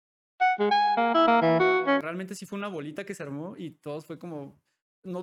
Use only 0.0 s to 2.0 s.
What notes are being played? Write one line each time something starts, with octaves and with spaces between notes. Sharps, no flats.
F#5
G#3
G#5
A#3
E4
A#3
E3
F#4
C#4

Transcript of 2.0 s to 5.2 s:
realmente sí fue una bolita que se armó y todos fue como, no